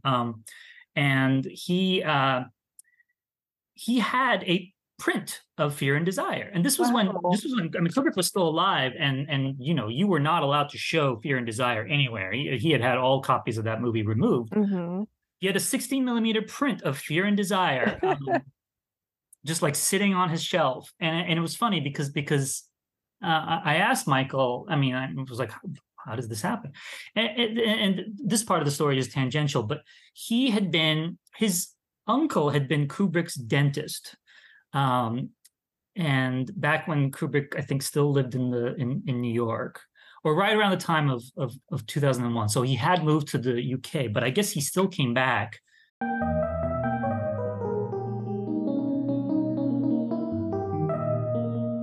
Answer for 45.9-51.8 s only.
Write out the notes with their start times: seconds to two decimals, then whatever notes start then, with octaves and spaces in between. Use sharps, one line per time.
46.01 A#3 G5
46.21 E2 D#5
46.42 E2 E5
46.63 B2 E5
46.83 A#3 G5
47.03 G#2 C#5
47.11 D#5
47.24 G#2
47.38 B4
47.45 G3
47.61 A#4
47.65 A#2 G#4
47.86 A#2
47.92 G4
48.07 G#3
48.20 G4
48.27 G#3
48.47 A#3 D#4
48.67 B2 C#4
48.79 D#4
48.88 B2 C#4
49.09 G3 C#4
49.29 B2 D#4
49.50 B2
49.57 C#4
49.70 A#3
49.84 D#4
49.91 A#3
50.11 A#3 E4
50.32 G2
50.52 G2 G4
50.73 D#3
50.89 E5
50.93 A#2 D#5
51.14 A#2
51.35 A#3
51.55 A#3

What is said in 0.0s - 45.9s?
Um, and he uh, he had a print of Fear and Desire, and this was wow. when this was when I mean Kubrick was still alive, and and you know you were not allowed to show Fear and Desire anywhere. He, he had had all copies of that movie removed. Mm-hmm. He had a 16 millimeter print of Fear and Desire. Um, just like sitting on his shelf. And, and it was funny because because uh, I asked Michael, I mean, I was like, how does this happen? And, and, and, this part of the story is tangential, but he had been, his uncle had been Kubrick's dentist. Um, and back when Kubrick, I think, still lived in the in, in New York, or right around the time of, of, of 2001. So he had moved to the UK, but I guess he still came back